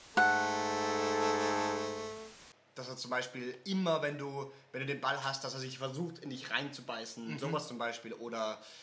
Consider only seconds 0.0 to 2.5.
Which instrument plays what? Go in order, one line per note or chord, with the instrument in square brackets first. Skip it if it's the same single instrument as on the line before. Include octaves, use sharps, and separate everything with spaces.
[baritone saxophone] G#2 [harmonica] A3 [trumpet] A4 [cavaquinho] F#5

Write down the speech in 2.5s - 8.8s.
dass er zum Beispiel immer, wenn du, wenn du den Ball hast, dass er sich versucht, in dich reinzubeißen. Sowas zum Beispiel. Oder